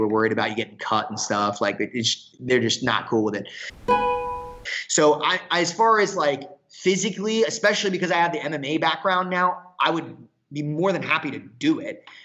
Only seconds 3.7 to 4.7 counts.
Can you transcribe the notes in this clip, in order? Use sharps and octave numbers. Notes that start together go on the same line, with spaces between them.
B4 G#5